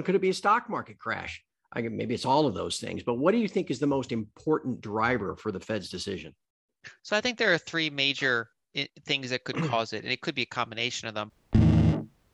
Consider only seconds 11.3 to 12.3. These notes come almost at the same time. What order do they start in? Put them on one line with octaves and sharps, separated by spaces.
A2 E2 D#3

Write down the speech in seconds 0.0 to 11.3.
Could it be a stock market crash? I maybe it's all of those things. But what do you think is the most important driver for the Fed's decision? So I think there are three major things that could cause it, and it could be a combination of them.